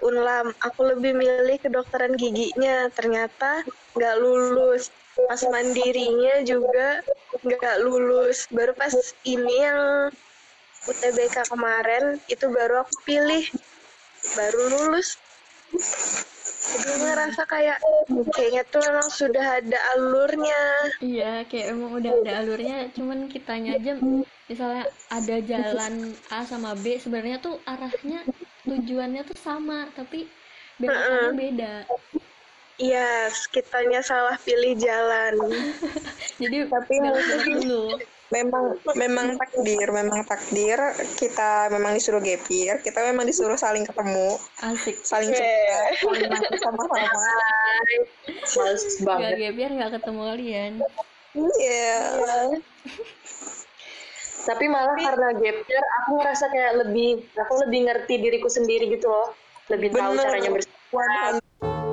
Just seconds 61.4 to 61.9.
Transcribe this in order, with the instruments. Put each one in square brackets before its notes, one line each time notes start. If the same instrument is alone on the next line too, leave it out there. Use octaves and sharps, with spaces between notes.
[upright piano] D#2 [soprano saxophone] A4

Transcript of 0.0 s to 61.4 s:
Unlam aku lebih milih kedokteran giginya. Ternyata nggak lulus. Pas mandirinya juga nggak lulus. Baru pas ini yang UTBK kemarin itu baru aku pilih baru lulus. Jadi ngerasa kayak kayaknya tuh memang sudah ada alurnya. Iya, kayak emang udah ada alurnya, cuman kitanya aja misalnya ada jalan A sama B, sebenarnya tuh arahnya tujuannya tuh sama, tapi belokannya beda. Yes, kitanya salah pilih jalan. jadi Tapi mungkin- dulu memang memang takdir memang takdir kita memang disuruh gap year kita memang disuruh saling ketemu asik saling Yeah. sama-sama Hai. Males nggak banget. gap year nggak ketemu kalian iya Tapi malah karena gap year, aku ngerasa kayak lebih, aku lebih ngerti diriku sendiri gitu loh. Lebih tahu Bener. caranya bersikap,